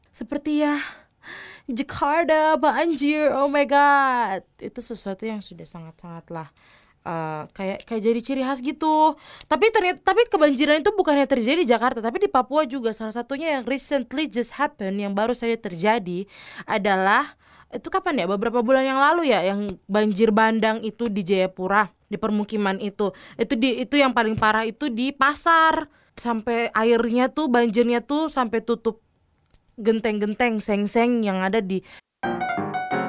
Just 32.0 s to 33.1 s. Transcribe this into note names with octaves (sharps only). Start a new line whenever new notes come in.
C2 A#2 F3 G5
F#5
F5
G#2 D#3 G3
F#5
C#3 F#3 A3 C4 F#5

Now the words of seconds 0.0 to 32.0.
Seperti ya Jakarta banjir oh my god. Itu sesuatu yang sudah sangat-sangatlah uh, kayak kayak jadi ciri khas gitu. Tapi ternyata tapi kebanjiran itu bukannya terjadi di Jakarta tapi di Papua juga. Salah satunya yang recently just happen yang baru saja terjadi adalah itu kapan ya? Beberapa bulan yang lalu ya yang banjir bandang itu di Jayapura di permukiman itu. Itu di itu yang paling parah itu di pasar. Sampai airnya tuh banjirnya tuh sampai tutup genteng-genteng seng-seng yang ada di